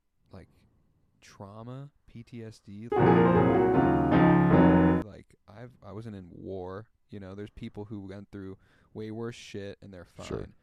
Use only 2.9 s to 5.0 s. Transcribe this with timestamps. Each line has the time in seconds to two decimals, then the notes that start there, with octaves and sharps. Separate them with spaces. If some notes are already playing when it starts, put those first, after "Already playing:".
2.92 G#4
2.96 C2 A#2 F3 F#4
3.06 G#4
3.16 A#4
3.25 C5
3.35 C2 A#2 F#3 G#4
3.49 F4
3.54 F#4
3.74 D#2 C#3 F#3 F4
4.11 C#2 C#3 F3 D#4
4.50 F1 F2 D#3 F#3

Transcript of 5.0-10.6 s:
Like I've I wasn't in war. You know, there's people who went through way worse shit and they're fine. Sure,